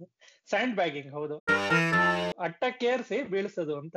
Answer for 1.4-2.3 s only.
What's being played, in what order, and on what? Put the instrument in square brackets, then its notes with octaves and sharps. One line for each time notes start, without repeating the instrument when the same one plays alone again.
[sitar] G2 [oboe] A#4
[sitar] E3 [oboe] A#4
[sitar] F2 [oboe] A4